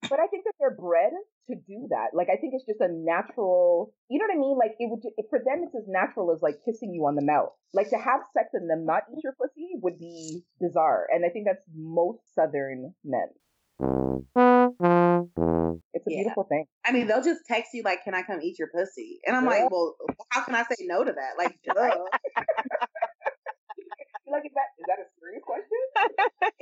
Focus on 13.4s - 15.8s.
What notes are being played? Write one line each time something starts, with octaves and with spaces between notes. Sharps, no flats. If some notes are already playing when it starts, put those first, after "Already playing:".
C2
B3
F3
E2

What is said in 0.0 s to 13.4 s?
But I think that they're bred to do that. Like I think it's just a natural. You know what I mean? Like it would ju- for them, it's as natural as like kissing you on the mouth. Like to have sex and them not eat your pussy would be bizarre. And I think that's most Southern men.